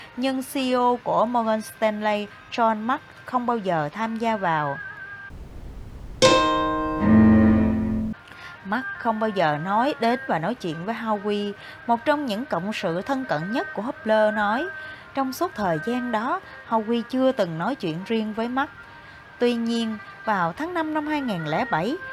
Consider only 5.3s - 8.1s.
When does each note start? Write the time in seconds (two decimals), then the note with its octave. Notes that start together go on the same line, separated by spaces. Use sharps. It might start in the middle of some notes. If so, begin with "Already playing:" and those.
6.22 D#3 C5
6.98 F2 A2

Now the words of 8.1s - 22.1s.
Mark không bao giờ nói đến và nói chuyện với Howie, một trong những cộng sự thân cận nhất của Hopler nói, trong suốt thời gian đó, Howie chưa từng nói chuyện riêng với Mark. Tuy nhiên, vào tháng 5 năm 2007,